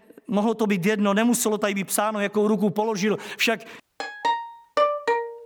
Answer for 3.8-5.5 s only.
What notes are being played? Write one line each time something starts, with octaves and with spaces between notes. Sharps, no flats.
G#5
A#5
D5
A#4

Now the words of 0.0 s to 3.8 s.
mohlo to být jedno, nemuselo tady být psáno, jakou ruku položil, však